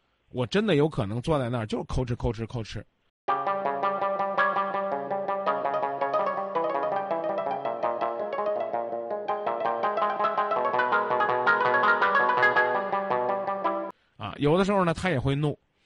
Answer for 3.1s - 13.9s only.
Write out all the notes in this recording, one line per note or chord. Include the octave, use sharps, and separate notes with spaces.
C#3 G4
G3
C#3
G3
G3
G3
G3 C#5
G3
G3
C#3
G3
G3
C#3 D#5
C#3
D#5
C#3
C#3 C#5
D#5
G3
C#5
G3
E3 B4
D#5
C#3 C#5
D#5
G3 G5
E3 E5
D#5
G3
E5
C#3 G5
A#2 E5
A#2 D#5
A#2 E5
G#3
C#5
G#3
D#5
A#2 E5
A#2
A#2
G#3
G#3 G5
A#2 E5
E5
A#2 G5
G#3 G5
G#3 E5
G5
G#3 E5
G#3 G5
E5
B2
C#5
B2
B4
G#3 A#4
B2
G#4
B2
G#3 A#4
B2 B4
C#5
G#3 A#4
G3 B4
B2 C#5
B4
B2
G#4
B2 G#4
G3
G3
B2
G3
G3
G3 E4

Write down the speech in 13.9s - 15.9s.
啊，有的时候呢他也会怒，